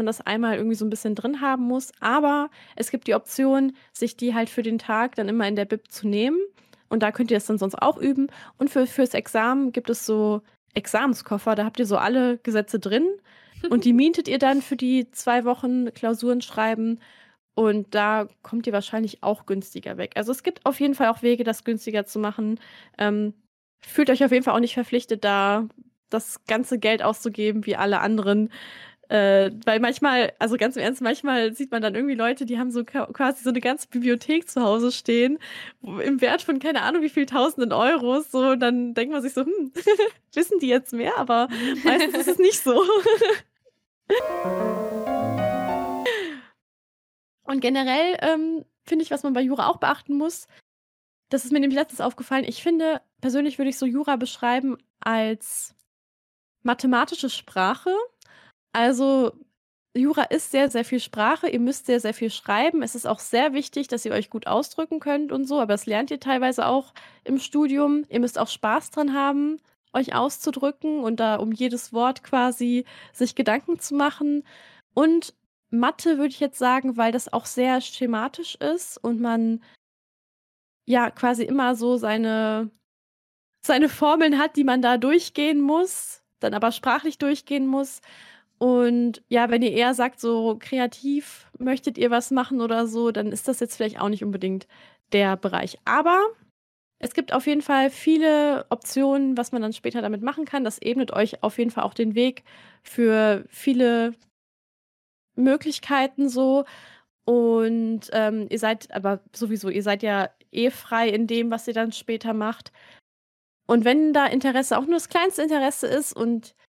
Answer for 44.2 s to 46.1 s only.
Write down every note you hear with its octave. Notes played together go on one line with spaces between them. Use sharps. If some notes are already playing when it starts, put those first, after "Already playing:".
Already playing: A#4 C5 C#5 D#5
F4
F#3
A3
A3
A3
C4 C#5 F5
A2
F#3 D#5 F#5
C4
F#4 F5 A5
C4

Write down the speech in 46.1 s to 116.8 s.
Und generell ähm, finde ich, was man bei Jura auch beachten muss, das ist mir nämlich letztens aufgefallen. Ich finde, persönlich würde ich so Jura beschreiben als mathematische Sprache. Also Jura ist sehr, sehr viel Sprache. Ihr müsst sehr, sehr viel schreiben. Es ist auch sehr wichtig, dass ihr euch gut ausdrücken könnt und so. Aber das lernt ihr teilweise auch im Studium. Ihr müsst auch Spaß dran haben, euch auszudrücken und da um jedes Wort quasi sich Gedanken zu machen. Und Mathe würde ich jetzt sagen, weil das auch sehr schematisch ist und man ja quasi immer so seine, seine Formeln hat, die man da durchgehen muss, dann aber sprachlich durchgehen muss. Und ja, wenn ihr eher sagt, so kreativ möchtet ihr was machen oder so, dann ist das jetzt vielleicht auch nicht unbedingt der Bereich. Aber es gibt auf jeden Fall viele Optionen, was man dann später damit machen kann. Das ebnet euch auf jeden Fall auch den Weg für viele Möglichkeiten so. Und ähm, ihr seid aber sowieso, ihr seid ja eh frei in dem, was ihr dann später macht. Und wenn da Interesse auch nur das kleinste Interesse ist und